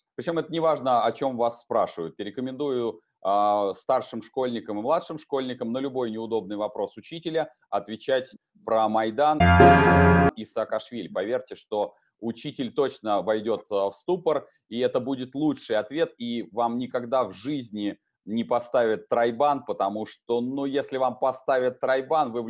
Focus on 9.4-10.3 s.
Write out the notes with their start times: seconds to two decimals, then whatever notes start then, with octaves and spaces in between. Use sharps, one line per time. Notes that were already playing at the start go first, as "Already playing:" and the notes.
Already playing: F2 F5
9.60 C#3 F3
9.87 F2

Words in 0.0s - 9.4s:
Причем это не важно, о чем вас спрашивают. Рекомендую э, старшим школьникам и младшим школьникам на любой неудобный вопрос учителя отвечать про Майдан